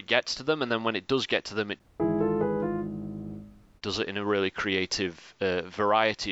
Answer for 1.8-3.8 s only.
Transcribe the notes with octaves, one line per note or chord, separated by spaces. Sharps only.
G#1 G#2 E3 E4 G#4
F4 A4
G#4 B4
F4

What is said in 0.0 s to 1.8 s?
it gets to them and then when it does get to them it